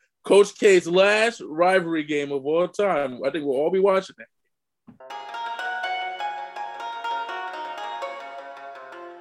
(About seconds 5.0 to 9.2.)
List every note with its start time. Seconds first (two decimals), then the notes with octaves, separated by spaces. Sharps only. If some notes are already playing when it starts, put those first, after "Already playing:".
Already playing: C3
5.10 A#3 G#4
5.29 A#3
5.34 A#4
5.46 A#3
5.59 F#5
5.65 A#3
5.83 F#3 F#5
6.01 F#3
6.19 C#3 G#5
6.38 F#3
6.56 A#3 G#5
6.74 C#3
6.80 A#4
6.93 C#3
7.04 A#4
7.11 C#3
7.28 A#3 F#4
7.48 F#3
7.53 D#4
7.65 C#3
7.78 G#4
7.84 A#3
8.02 C#3 C#5
8.20 C#3
8.38 C#3
8.57 C#3
8.75 C3
8.92 F3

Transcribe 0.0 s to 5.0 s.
Coach K's last rivalry game of all time. I think we'll all be watching that.